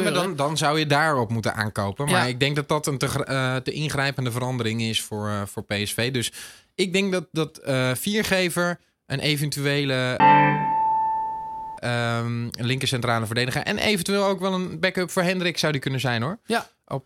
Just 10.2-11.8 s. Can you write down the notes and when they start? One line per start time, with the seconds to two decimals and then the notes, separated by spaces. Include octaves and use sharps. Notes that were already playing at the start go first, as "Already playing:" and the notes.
Already playing: D3 G3 C4 G4 A5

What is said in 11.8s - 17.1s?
ehm linker centrale verdediger... en eventueel ook wel een backup voor Hendrik zou die kunnen zijn hoor. Ja. Op